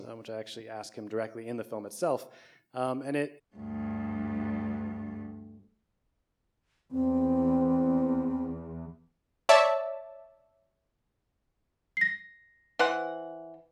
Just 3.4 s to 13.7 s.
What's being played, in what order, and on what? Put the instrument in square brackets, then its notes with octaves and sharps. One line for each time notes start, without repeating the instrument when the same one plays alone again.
[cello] D2 G2
[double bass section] E2 [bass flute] C4
[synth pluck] C#5 D5 E5 A5
[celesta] A#6 C7
[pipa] E3 C5 F#5